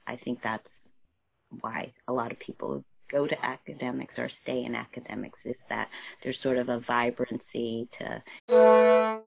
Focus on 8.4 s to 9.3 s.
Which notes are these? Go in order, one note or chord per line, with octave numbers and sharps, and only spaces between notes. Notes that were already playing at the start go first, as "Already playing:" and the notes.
A3 B4